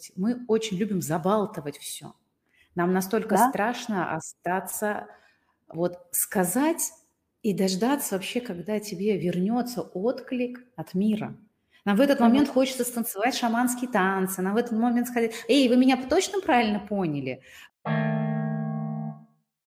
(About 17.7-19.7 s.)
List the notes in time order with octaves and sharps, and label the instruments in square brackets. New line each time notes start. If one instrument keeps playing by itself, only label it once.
[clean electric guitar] D#3 A3 A#3 D5 E5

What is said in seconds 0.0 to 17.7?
Мы очень любим забалтывать все. Нам настолько да? страшно остаться, вот сказать и дождаться вообще, когда тебе вернется отклик от мира. Нам в этот момент хочется станцевать шаманские танцы, нам в этот момент сказать, эй, вы меня точно правильно поняли?